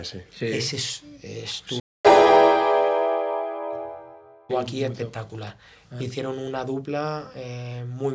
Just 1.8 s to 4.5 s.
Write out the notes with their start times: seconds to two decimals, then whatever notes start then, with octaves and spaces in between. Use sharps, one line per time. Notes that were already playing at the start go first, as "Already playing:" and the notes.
2.05 E4 G#4 B4 D5 G5 A#5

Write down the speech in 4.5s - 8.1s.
Sí, aquí espectacular. Ah. Hicieron una dupla eh, muy,